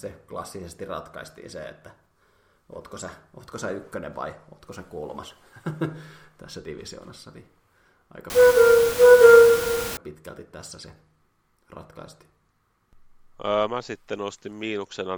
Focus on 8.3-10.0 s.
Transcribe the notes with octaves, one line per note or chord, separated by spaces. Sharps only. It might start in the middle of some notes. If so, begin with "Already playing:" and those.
B4
A#4
B4
A#4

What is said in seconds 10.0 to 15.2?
pitkälti tässä se ratkaistiin. Öö, mä sitten nostin miinuksena